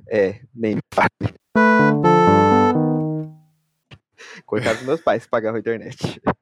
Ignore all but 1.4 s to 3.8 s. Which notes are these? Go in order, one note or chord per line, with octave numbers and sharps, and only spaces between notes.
A3 B4
D3
F3 A4
G2
B3
D#3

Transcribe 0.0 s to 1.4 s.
É, nem